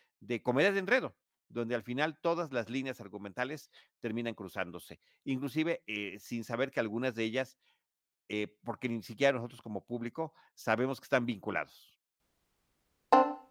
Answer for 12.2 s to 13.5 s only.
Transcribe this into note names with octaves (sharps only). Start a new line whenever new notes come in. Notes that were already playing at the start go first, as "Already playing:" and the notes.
C4 D4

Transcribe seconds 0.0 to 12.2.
de comedia de enredo, donde al final todas las líneas argumentales terminan cruzándose, inclusive eh, sin saber que algunas de ellas, porque ni siquiera nosotros como público sabemos que están vinculados.